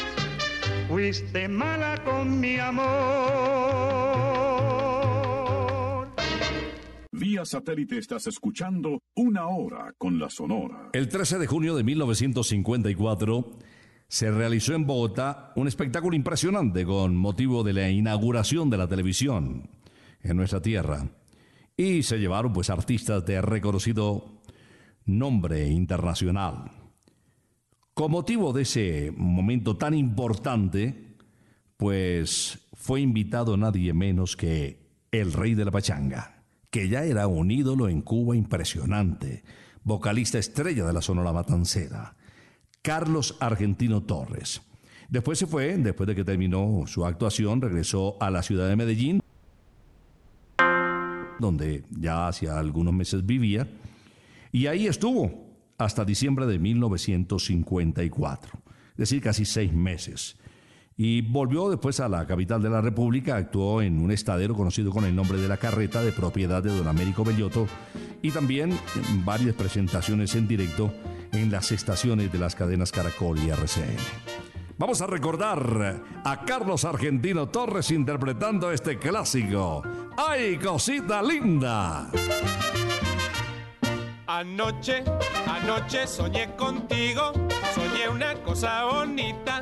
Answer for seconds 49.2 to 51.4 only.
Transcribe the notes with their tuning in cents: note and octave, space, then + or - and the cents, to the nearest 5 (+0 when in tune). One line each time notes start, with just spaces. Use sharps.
F3 +0 C4 +0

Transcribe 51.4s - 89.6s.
donde ya hacía algunos meses vivía, y ahí estuvo hasta diciembre de 1954 es decir, casi seis meses. Y volvió después a la capital de la República, actuó en un estadero conocido con el nombre de La Carreta, de propiedad de don Américo Bellotto, y también varias presentaciones en directo en las estaciones de las cadenas Caracol y RCN. Vamos a recordar a Carlos Argentino Torres interpretando este clásico. ¡Ay, cosita linda! Anoche, anoche soñé contigo, soñé una cosa bonita,